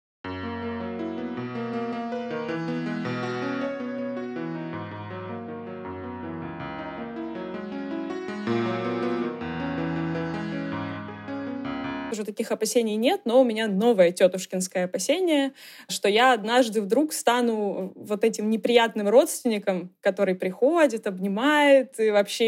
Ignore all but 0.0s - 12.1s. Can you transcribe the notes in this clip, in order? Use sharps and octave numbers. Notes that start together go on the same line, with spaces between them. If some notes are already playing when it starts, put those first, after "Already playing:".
F#2
A#3
A#3
F#3
E4
B3
B2
A#3
A#3
A#3
B4
D#3
E3
B3
G#3
B2
F#4
C#4
C#5
B3
B3
F#4
E3
D#4
G#2
G#2
F#3
A#3
D#3
F#3
F#2
B3
E3
C#2
C#2
D#4
A#3
E4
F#3
G#3
C#4
E4
F#4
G#3
A#2
F#3
B3
B3
D#3
E2
C#4
E3
E3
E3
G#3
C#4
G#2
G#3
G#4
C#4
B3
C#2
C#2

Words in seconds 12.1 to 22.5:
уже таких опасений нет, но у меня новое тетушкинское опасение, что я однажды вдруг стану вот этим неприятным родственником, который приходит, обнимает, и вообще